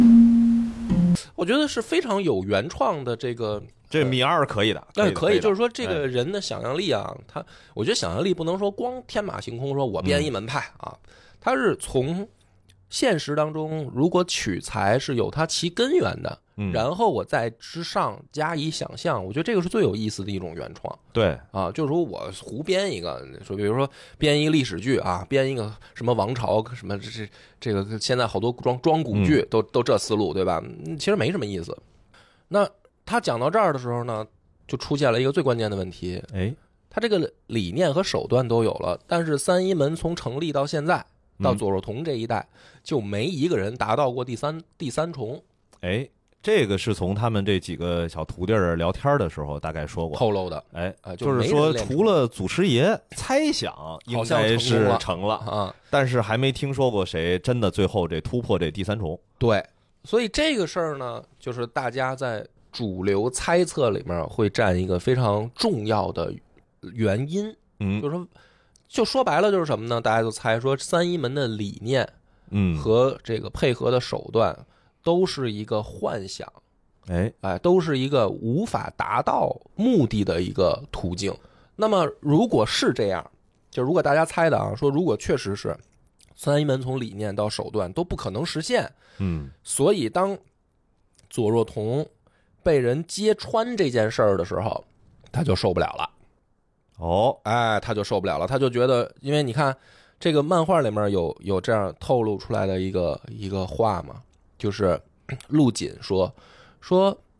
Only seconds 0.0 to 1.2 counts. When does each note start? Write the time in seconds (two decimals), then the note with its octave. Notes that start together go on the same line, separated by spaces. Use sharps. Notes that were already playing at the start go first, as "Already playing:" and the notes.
Already playing: A#3
0.90 F3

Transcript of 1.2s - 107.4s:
我觉得是非常有原创的这个。这米二可以的，但是，可以，就是说这哎个人的想象力啊，他，我觉得想象力不能说光天马行空，说我编一门派啊，他是从现实当中，如果取材是有它其根源的，嗯然后我在之上加以想象，我觉得这个是最有意思的一种原创。对，啊，就是说我胡编一个，说比如说编一个历史剧啊，编一个什么王朝什么这这这个现在好多装装古剧都都这思路对吧？嗯其实没什么意思。那他讲到这儿的时候呢，就出现了一个最关键的问题，哎，他这个理念和手段都有了，但是三一门从成立到现在到嗯左若彤这一代，就没一个人达到过第三第三重。哎，这个是从他们这几个小徒弟儿聊天的时候大概说过。透露的。哎啊，就是说，除了祖师爷猜想应好像该是成了，啊，但是还没听说过谁真的最后这突破这第三重。对，所以这个事儿呢，就是大家在主流猜测里面会占一个非常重要的原因，嗯。就是说，就说白了就是什么呢？大家就猜说三一门的理念嗯，和这个配合的手段都是一个幻想，哎，哎，都是一个无法达到目的的一个途径。那么，如果是这样，就如果大家猜的啊，说如果确实是三一门从理念到手段都不可能实现，嗯所以当左若彤被人揭穿这件事儿的时候，他就受不了了。哦，哎，他就受不了了，他就觉得，因为你看这个漫画里面有有这样透露出来的一个一个话嘛，就是陆锦说说